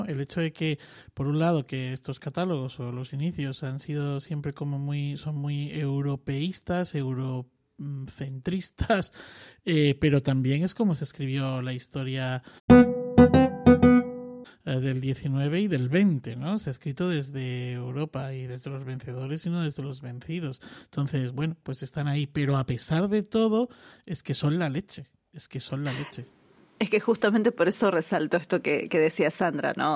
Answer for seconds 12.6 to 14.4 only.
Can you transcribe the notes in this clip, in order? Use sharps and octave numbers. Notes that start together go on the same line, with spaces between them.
B3
B3
C4
B3
B3